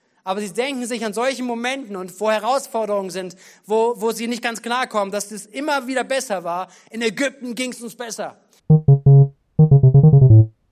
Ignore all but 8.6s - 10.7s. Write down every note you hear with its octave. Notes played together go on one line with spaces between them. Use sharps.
D#3
C#3
C#3
D#3
C#3
C3
C#3
D#3
C#3
C3
A2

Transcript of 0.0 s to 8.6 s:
Aber sie denken sich an solchen Momenten und wo Herausforderungen sind, wo, wo sie nicht ganz klar kommen, dass es immer wieder besser war. In Ägypten ging es uns besser.